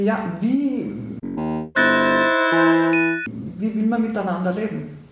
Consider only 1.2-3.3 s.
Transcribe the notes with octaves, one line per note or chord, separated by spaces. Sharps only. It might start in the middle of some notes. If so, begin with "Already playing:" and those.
F#1
D#2
G1 D#4 E4 C5 F#6 A6 A#6
E3
D#7